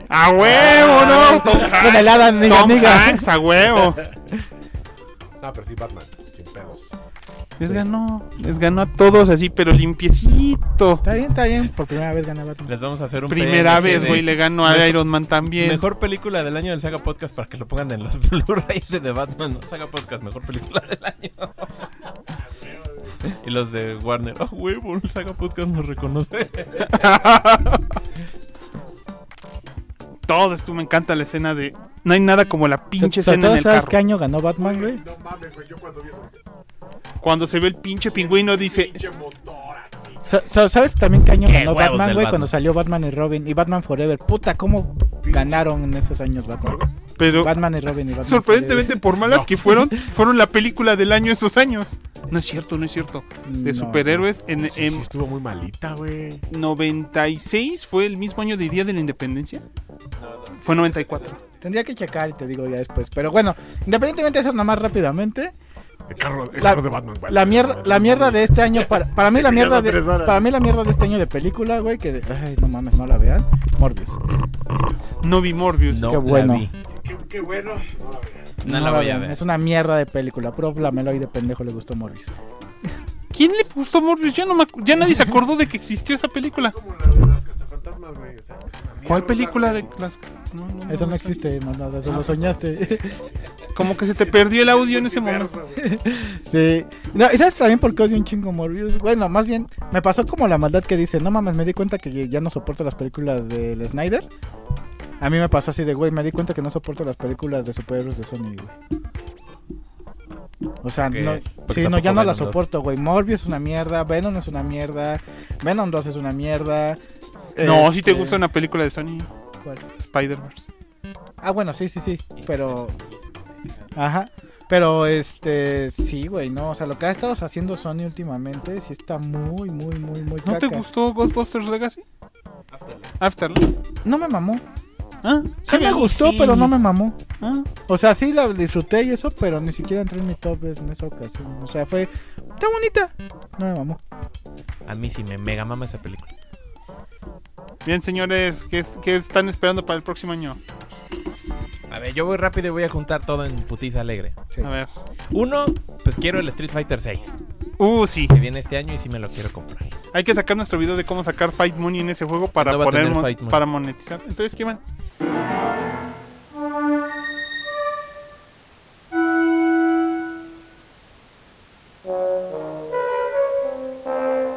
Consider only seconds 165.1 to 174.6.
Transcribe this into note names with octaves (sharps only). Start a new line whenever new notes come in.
D#3 E3 F#3 G3 B3
B1 F#3 A3 A#3 E4 A5
C2 G3 F#5 A#5
A3 A#3 F4 A4 D#5 F5
E2 B2
D4
A#6
D5
E4 F#5
F#3
D#3
B4
C#5
C4
C4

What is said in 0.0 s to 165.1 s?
¡A huevo, no! Tom Con el Adam, Tom. Hanks, a huevo. No, pero sí, Batman. Sin pedos. Les ganó. Les ganó a todos así, pero limpiecito. Está bien, está bien. Por primera vez gana Batman. Les vamos a hacer un Primera PNG vez, de güey, le ganó a Mejor- Iron Man también. Mejor película del año del Saga Podcast para que lo pongan en los Blu-rays de The Batman. ¿no? Saga Podcast, mejor película del año. y los de Warner. ¡Ah, huevo! El Saga Podcast nos reconoce. Todo esto me encanta la escena de. No hay nada como la pinche escena en el ¿Sabes carro. qué año ganó Batman, güey? No mames, güey. Yo cuando vi eso. Cuando se ve el pinche pingüino dice. ¿Sabes también qué año Qué ganó Batman, güey? Cuando salió Batman y Robin y Batman Forever. Puta, ¿cómo ganaron en esos años Batman? Pero Batman y Robin y Batman sorprendentemente, Forever. por malas que fueron, fueron la película del año esos años. No es cierto, no es cierto. De No. superhéroes en, Sí, sí, en estuvo muy malita, güey. 96 fue el mismo año de Día de la Independencia. Fue 94. Tendría que checar y te digo ya después. Pero bueno, independientemente de eso, nomás rápidamente. El carro, el La- carro de Batman, güey. La mierda, la mierda de este año para, para mí la mierda de, para mí la mierda de este año de película, güey, que de- ay, no mames, no la vean. Morbius. No vi Morbius. No Qué la bueno. vi. Qué, qué bueno. No, la voy a ver. Es una mierda de película. Puro Flameloy de pendejo le gustó Morbius. ¿Quién le gustó Morbius? Ya, no me ya nadie se acordó de que existió esa película. Como la de las cazafantasmas, güey. O sea, es una mierda, ¿Cuál película de las.? No, no, Eso no existe, mamada, eso lo soñaste. Como que se te perdió el audio en ese momento. Sí. No, ¿y sabes también por qué odio un chingo Morbius? Bueno, más bien, me pasó como la maldad que dice, no mames, me di cuenta que ya no soporto las películas del Snyder. A mí me pasó así de, güey, me di cuenta que no soporto las películas de superhéroes de Sony, güey. O sea, Porque- no, sí, no, ya no la Venom dos. soporto, güey. Morbius es una mierda, Venom es una mierda, Venom 2 es una mierda. No, si te Este, gusta una película de Sony, ¿cuál? Spider-Verse. Ah, bueno, sí, sí, sí, pero... Ajá. Pero, este, sí, güey, no, o sea, lo que ha estado haciendo Sony últimamente sí está muy, muy, muy, muy ¿No te gustó Ghostbusters Legacy? Afterlife. No me mamó. Ah, Sí me gustó, sí. pero no me mamó. ah. O sea, sí la disfruté y eso, pero ni siquiera entró en mi top en esa ocasión. O sea, fue... Está bonita. No me mamó. A mí sí me mega mama esa película. Bien, señores, ¿qué, qué están esperando para el próximo año? A ver, yo voy rápido y voy a juntar todo en putiza alegre. Sí. A ver. Uno, pues quiero el Street Fighter 6, Uh, sí. que viene este año y sí me lo quiero comprar. Hay que sacar nuestro video de cómo sacar Fight Money en ese juego para No mon- para monetizar. Entonces, ¿qué más?